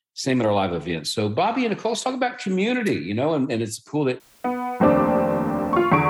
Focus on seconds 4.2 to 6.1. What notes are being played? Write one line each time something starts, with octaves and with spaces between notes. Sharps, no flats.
B3
F1 D#2 C4 D4 D6
F4 C#6
E2 D3 C#6 D7